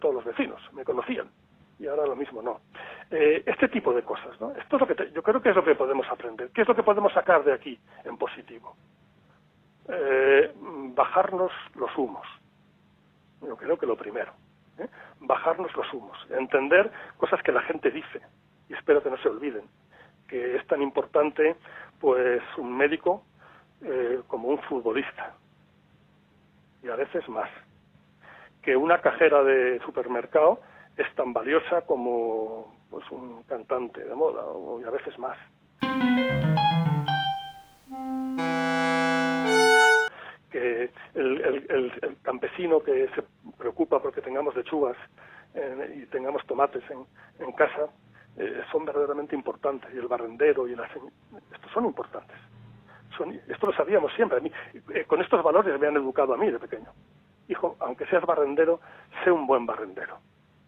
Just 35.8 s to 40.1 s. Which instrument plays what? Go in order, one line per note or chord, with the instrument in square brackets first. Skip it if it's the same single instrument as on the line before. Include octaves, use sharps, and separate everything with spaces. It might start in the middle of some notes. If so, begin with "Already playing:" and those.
[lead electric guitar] C4
B3
C5
C#2
D#3
G#5
E3
D3
G5
[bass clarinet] C4
[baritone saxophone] E3
[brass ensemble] A4 F#5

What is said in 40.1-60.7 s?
que el, campesino que se preocupa porque tengamos lechugas eh, y tengamos tomates en, casa eh, son verdaderamente importantes y el barrendero y el estos son importantes. Son, esto lo sabíamos siempre a mí, eh, con estos valores me han educado a mí de pequeño. Hijo aunque seas barrendero sé un buen barrendero